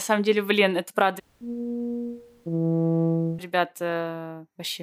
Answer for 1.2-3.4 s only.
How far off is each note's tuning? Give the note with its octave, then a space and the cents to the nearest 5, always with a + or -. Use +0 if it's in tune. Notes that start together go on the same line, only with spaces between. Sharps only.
A#3 +40
E3 +0